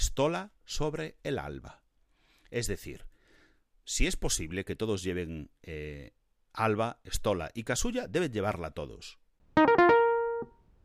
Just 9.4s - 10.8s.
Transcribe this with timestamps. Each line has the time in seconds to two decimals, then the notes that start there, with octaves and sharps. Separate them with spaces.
9.57 D#4
9.68 A#4
9.78 F4
9.89 A#4